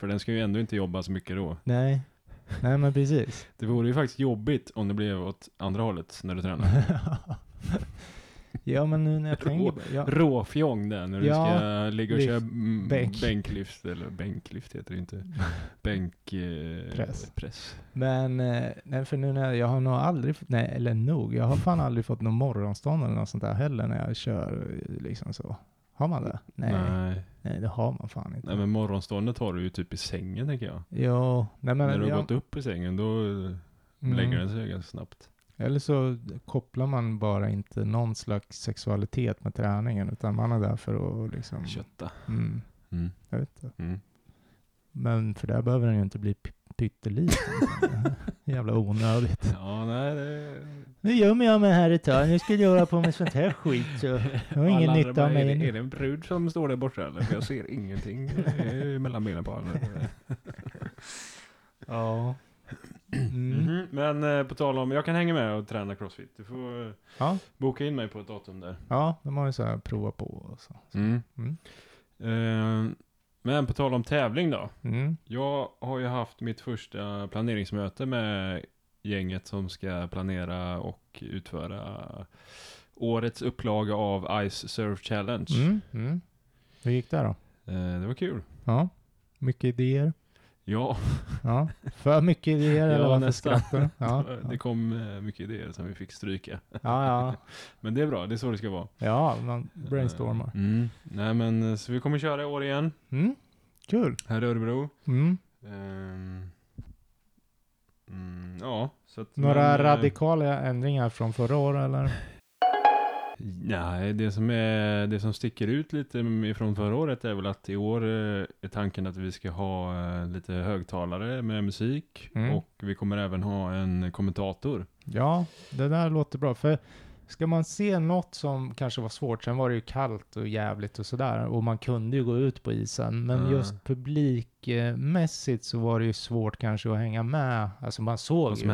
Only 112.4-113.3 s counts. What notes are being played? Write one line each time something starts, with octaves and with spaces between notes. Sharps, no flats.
F#5
G#4
G#5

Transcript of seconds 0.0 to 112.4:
För den ska ju ändå inte jobba så mycket då. Nej, nej men precis. Det vore ju faktiskt jobbigt om det blev åt andra hållet när du tränar. ja, men nu när jag tänker på ja, Råfjång där när du Ja, ska ligga och köra bänk. bänklyft, eller bänklyft heter det inte. Bänk... Eh. Men, eh, nej, för nu när jag, jag har nog aldrig, nej, eller nog, jag har fan aldrig fått någon morgonstånd eller något sånt där heller när jag kör eh, liksom så. Har man det? Nej, nej, Nej. det har man fan inte. Nej men morgonståndet har du ju typ i sängen tänker jag. Nej men. när du har jag- gått upp i sängen då Mm. lägger den sig ganska snabbt. Eller så kopplar man bara inte någon slags sexualitet med träningen, utan man är där för att liksom... Kötta. Mm, Mm. jag vet inte. Mm. Men för där behöver den ju inte bli pytteliten. Jävla onödigt. Ja, nej det... Nu gömmer jag mig här ett tag. Nu ska jag hålla på med sånt här skit. Så jag har ingen nytta av är, mig det, nu. är det en brud som står där borta eller? För jag ser ingenting mellan benen på henne. Ja. Mm. Mhm. Men eh, på tal om, jag kan hänga med och träna crossfit. Du får eh, Ja. boka in mig på ett datum där. ja, de har ju så här prova på och så. Mm. Mm. Eh, men på tal om tävling då. Mm. Jag har ju haft mitt första planeringsmöte med gänget som ska planera och utföra årets upplaga av Ice Surf Challenge. Mm. Mm. Hur gick det då? Eh, det var kul. Ja. Mycket idéer? Ja, Ja. För mycket idéer eller varför skrattar du? Ja. det kom eh, mycket idéer som vi fick stryka. Ja, ja. Men det är bra, det är så det ska vara. Ja, man brainstormar. Mm. Nej men, eh, så vi kommer köra i år igen, Mm. Kul. här i Örebro. Mm. Ehm. Mm, ja, Några men, eh, radikala ändringar från förra året eller?